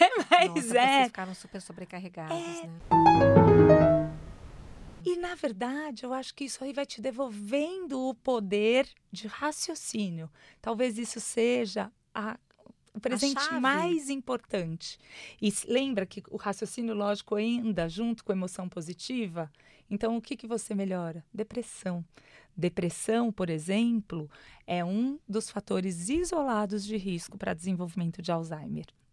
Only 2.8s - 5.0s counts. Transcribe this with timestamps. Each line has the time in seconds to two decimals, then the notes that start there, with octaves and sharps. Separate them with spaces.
2.91 E3 A5
3.06 G#5
3.14 G#1
3.21 C#5
3.36 E2 A4
3.48 G#4
3.58 D#3 G#4
3.69 D#5
3.81 E5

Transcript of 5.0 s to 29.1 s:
E na verdade, eu acho que isso aí vai te devolvendo o poder de raciocínio. Talvez isso seja a o presente mais importante. E lembra que o raciocínio lógico anda junto com a emoção positiva? Então, o que, que você melhora? Depressão. Depressão, por exemplo, é um dos fatores isolados de risco para desenvolvimento de Alzheimer.